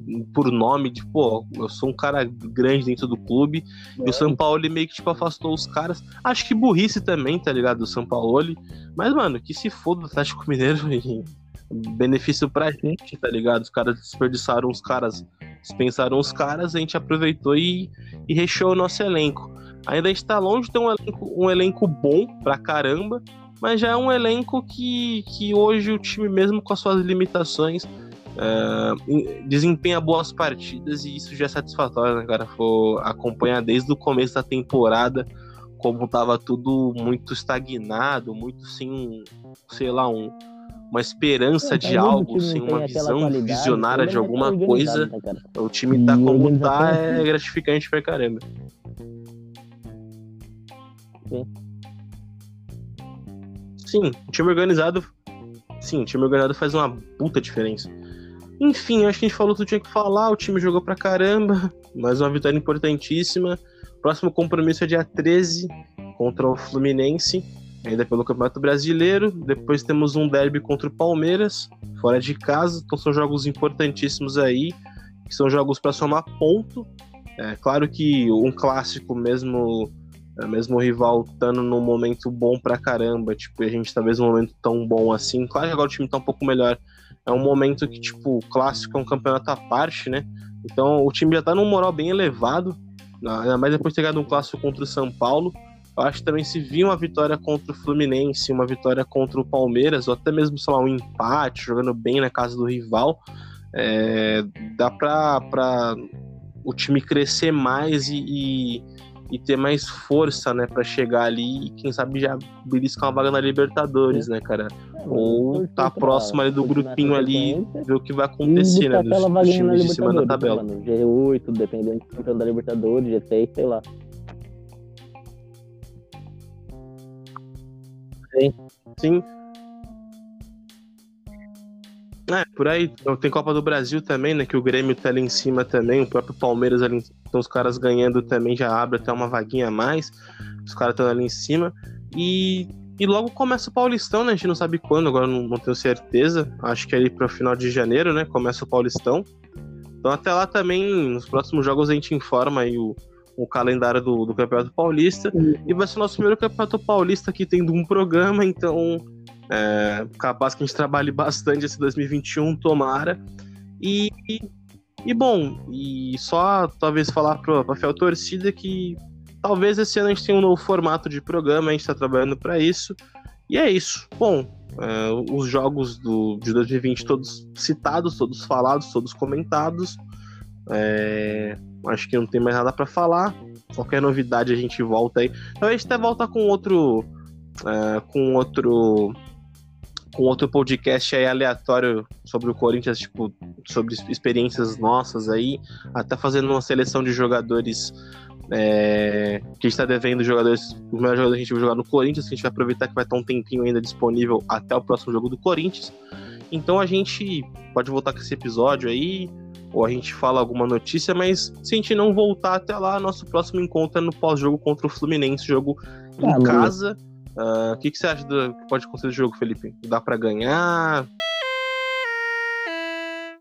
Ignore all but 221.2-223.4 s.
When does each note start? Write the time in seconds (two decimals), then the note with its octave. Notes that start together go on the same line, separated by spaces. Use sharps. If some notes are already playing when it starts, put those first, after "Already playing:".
Already playing: E5
221.42 C5
222.05 A#4
222.67 E4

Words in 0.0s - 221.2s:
por nome, de, pô, eu sou um cara grande dentro do clube, é. e o São Paulo meio que, tipo, afastou os caras. Acho que burrice também, tá ligado? Do São Paulo. Mas, mano, que se foda o Atlético Mineiro e benefício pra gente, tá ligado? Os caras desperdiçaram os caras, dispensaram os caras, a gente aproveitou e, e recheou o nosso elenco. Ainda a gente tá longe de ter um elenco, um elenco bom pra caramba, mas já é um elenco que, que hoje o time, mesmo com as suas limitações, é, desempenha boas partidas e isso já é satisfatório, né, cara? For acompanhar desde o começo da temporada como tava tudo muito estagnado, muito sem, sei lá, um, uma esperança é, de algo, sem uma visão visionária de alguma coisa. Né, o time tá como tá, é gratificante pra caramba. Sim. Sim, time organizado. Sim, time organizado faz uma puta diferença. Enfim, acho que a gente falou tudo que tinha que falar. O time jogou pra caramba. Mais uma vitória importantíssima. Próximo compromisso é dia 13 contra o Fluminense, ainda pelo Campeonato Brasileiro. Depois temos um derby contra o Palmeiras, fora de casa. Então são jogos importantíssimos aí, que são jogos para somar ponto. É claro que um clássico mesmo mesmo o rival estando num momento bom pra caramba, tipo, a gente talvez tá num momento tão bom assim. Claro que agora o time tá um pouco melhor. É um momento que, tipo, o clássico é um campeonato à parte, né? Então o time já tá num moral bem elevado, ainda mais depois de ter ganhado um clássico contra o São Paulo. Eu acho que também se vir uma vitória contra o Fluminense, uma vitória contra o Palmeiras, ou até mesmo, sei lá, um empate, jogando bem na casa do rival, é, dá pra, pra o time crescer mais e, e e ter mais força, né, para chegar ali e quem sabe já beliscar uma vaga na Libertadores, né, cara? É, Ou tá próximo ali do grupinho ali, ver o que vai acontecer, né, dos, dos times de cima da tabela. Mano, G8, dependendo do campeão da Libertadores, G6, sei lá. Sim. Sim. É, por aí. Então, tem Copa do Brasil também, né? Que o Grêmio tá ali em cima também, o próprio Palmeiras ali. Então os caras ganhando também já abre até uma vaguinha a mais. Os caras estão ali em cima. E, e logo começa o Paulistão, né? A gente não sabe quando, agora não, não tenho certeza. Acho que é ali pro final de janeiro, né? Começa o Paulistão. Então até lá também, nos próximos jogos, a gente informa aí o, o calendário do, do Campeonato Paulista. E vai ser o nosso primeiro Campeonato Paulista aqui tendo um programa, então é, capaz que a gente trabalhe bastante esse 2021, tomara. E, e bom, e só talvez falar para a fiel torcida que talvez esse ano a gente tenha um novo formato de programa, a gente está trabalhando para isso. E é isso. Bom, é, os jogos do, de 2020 todos citados, todos falados, todos comentados. É, acho que não tem mais nada para falar. Qualquer novidade a gente volta aí. Gente até volta com outro. É, com outro com outro podcast aí aleatório sobre o Corinthians, tipo, sobre experiências nossas aí, até fazendo uma seleção de jogadores é, que a gente tá devendo jogadores, os melhores jogadores que a gente vai jogar no Corinthians, que a gente vai aproveitar que vai estar um tempinho ainda disponível até o próximo jogo do Corinthians. Então a gente pode voltar com esse episódio aí, ou a gente fala alguma notícia, mas se a gente não voltar até lá, nosso próximo encontro é no pós-jogo contra o Fluminense, jogo em ah, casa. O uh, que, que você acha do que pode acontecer do jogo, Felipe? Dá para ganhar?